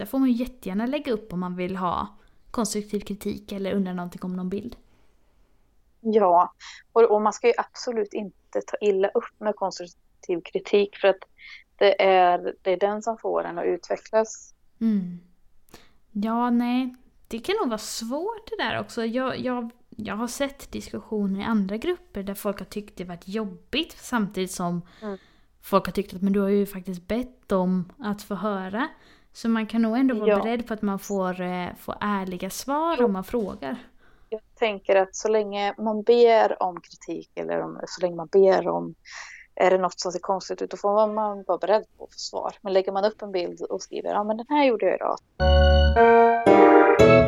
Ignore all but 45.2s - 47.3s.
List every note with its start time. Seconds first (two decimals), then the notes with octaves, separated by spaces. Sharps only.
45.40 D2 F#3 F#6
45.96 A#3 G5
46.46 G3 D#4 F4 G4 G#4 A#4
46.99 E2 B2 E4 A4 C#5 E6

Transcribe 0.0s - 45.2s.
Där får man jättegärna lägga upp om man vill ha konstruktiv kritik eller undra någonting om någon bild. Ja, och, och man ska ju absolut inte ta illa upp med konstruktiv kritik för att det är, det är den som får en att utvecklas. Mm. Ja, nej, det kan nog vara svårt det där också. Jag, jag jag har sett diskussioner i andra grupper där folk har tyckt det varit jobbigt samtidigt som mm. folk har tyckt att men du har ju faktiskt bett om att få höra. Så man kan nog ändå vara ja. beredd på att man får, eh, får ärliga svar jo. om man frågar. Jag tänker att så länge man ber om kritik eller om, så länge man ber om är det något som ser konstigt ut då får man vara beredd på att få svar. Men lägger man upp en bild och skriver ja men den här gjorde jag idag